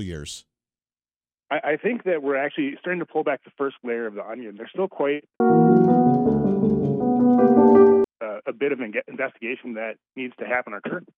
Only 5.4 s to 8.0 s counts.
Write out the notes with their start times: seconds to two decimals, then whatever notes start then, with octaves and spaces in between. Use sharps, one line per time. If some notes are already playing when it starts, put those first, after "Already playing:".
Already playing: A#3 F#4 A#4
5.50 E3
5.68 F#3
5.88 B3
6.06 C#3
6.26 D2
6.44 G3
6.62 D2
6.81 C#3
7.00 B3
7.19 B3
7.38 A#3 G4 B4
7.56 D4 G4
7.75 D4 G4